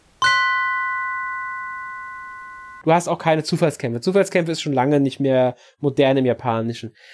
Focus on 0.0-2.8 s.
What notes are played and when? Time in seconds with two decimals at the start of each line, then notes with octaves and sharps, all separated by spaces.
0.22 C6 F#6 B6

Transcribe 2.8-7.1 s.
Du hast auch keine Zufallskämpfe. Zufallskämpfe ist schon lange nicht mehr modern im Japanischen.